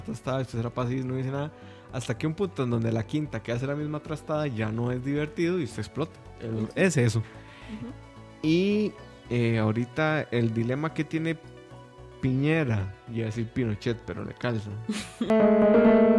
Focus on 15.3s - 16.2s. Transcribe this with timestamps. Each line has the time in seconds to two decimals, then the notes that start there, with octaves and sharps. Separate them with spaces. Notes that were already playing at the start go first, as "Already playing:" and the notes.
Already playing: A3
15.40 G#3
15.62 G#3
15.74 A#3
15.85 A3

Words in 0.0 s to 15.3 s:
trastada y usted se la pasa y no dice nada. Hasta que un punto en donde la quinta que hace la misma trastada ya no es divertido y usted explota. El- Es eso. Y eh, ahorita el dilema que tiene Piñera, y a decir Pinochet, pero le calza.